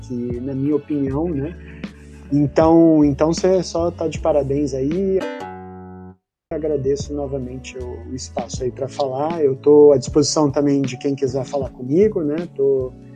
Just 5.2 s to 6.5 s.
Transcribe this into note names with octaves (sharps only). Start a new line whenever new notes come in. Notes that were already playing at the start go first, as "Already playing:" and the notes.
C4 D4 B4
F#2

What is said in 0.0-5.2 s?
que na minha opinião, né, então, então você só está de parabéns aí.